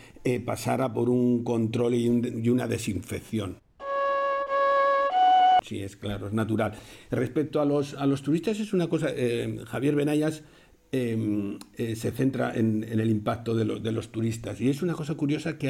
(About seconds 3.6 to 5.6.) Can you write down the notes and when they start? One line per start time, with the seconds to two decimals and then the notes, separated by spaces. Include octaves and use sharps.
3.84 C#5
4.49 C#5
5.13 F#5